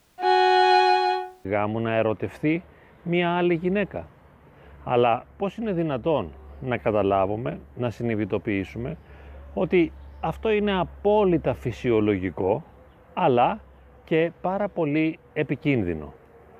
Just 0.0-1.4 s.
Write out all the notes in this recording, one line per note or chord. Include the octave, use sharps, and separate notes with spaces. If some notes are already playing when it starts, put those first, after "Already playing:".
F#4 G#5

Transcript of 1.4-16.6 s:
γάμου να ερωτευθεί μια άλλη γυναίκα. Αλλά πώς είναι δυνατόν να καταλάβουμε, να συνειδητοποιήσουμε ότι αυτό είναι απόλυτα φυσιολογικό αλλά και πάρα πολύ επικίνδυνο.